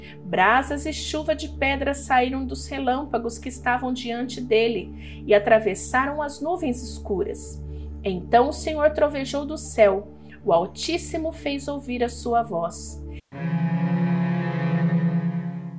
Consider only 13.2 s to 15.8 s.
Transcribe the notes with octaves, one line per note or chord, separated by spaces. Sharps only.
C#3 E3 F3